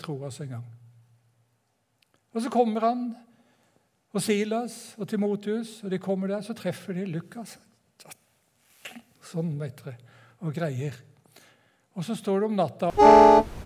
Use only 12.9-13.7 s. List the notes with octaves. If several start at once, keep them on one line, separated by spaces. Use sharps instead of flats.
A3 D4 G#4